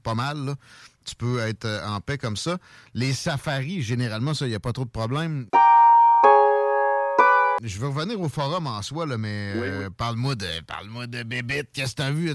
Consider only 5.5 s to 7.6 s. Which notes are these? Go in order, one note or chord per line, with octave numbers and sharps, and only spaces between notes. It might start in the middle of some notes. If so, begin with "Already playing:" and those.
G5 A#5 D6
G#4 C#5 G#5
B4 D6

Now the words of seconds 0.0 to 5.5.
pas mal, là, tu peux être euh, en paix comme ça. Les safaris, généralement, ça, il n'y a pas trop de problème.